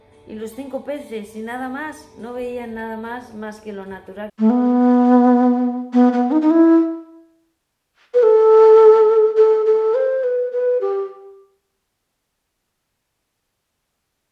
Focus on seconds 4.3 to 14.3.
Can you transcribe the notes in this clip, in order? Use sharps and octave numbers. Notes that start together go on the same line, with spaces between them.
A3
B3
B3
B3
D#4
D#4
E4
B4
A4
A4
A4
C5
B4
B4
G4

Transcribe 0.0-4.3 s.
y los cinco peces y nada más, no veían nada más más que lo natural